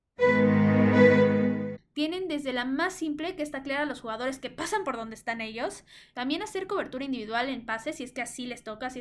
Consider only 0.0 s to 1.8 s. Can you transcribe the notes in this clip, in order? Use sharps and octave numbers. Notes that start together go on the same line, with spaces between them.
G#2 D#3 G#3 B3 B4
B4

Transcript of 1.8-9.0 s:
Tienen desde la más simple, que está clara a los jugadores que pasan por donde están ellos, también hacer cobertura individual en pases, si es que así les toca, si